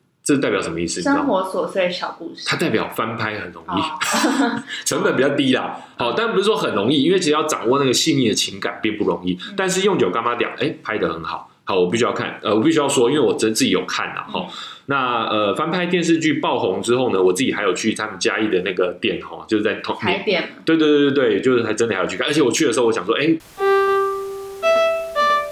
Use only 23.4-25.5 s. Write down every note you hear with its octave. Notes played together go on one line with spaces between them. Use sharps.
G4
E5
D5